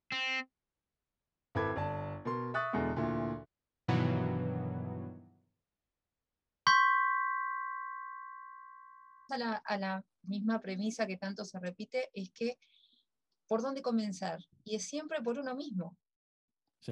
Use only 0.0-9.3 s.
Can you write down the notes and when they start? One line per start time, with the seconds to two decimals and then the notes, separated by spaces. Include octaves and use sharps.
0.12 C4
1.55 G#1 E4 A4 B4 D6 G#6
1.76 G1 D5 A5
2.25 B2 A#4 C6
2.54 E5 C#6 D#6 F#6 A6
2.73 E2 B2 D3 G#3 B3
2.96 D2 A#2 E3
3.88 G2 B2 D#3 E3 F#3 B3
6.67 C6 C#6 G6 B6